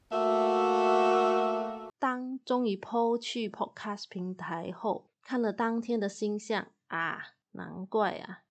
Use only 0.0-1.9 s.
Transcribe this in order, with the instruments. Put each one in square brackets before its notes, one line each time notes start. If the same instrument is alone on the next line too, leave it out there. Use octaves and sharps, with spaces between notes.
[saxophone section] A3 A#3 F#4 E5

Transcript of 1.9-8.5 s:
当终于抛去 Podcast 平台后，看了当天的星象啊，难怪啊！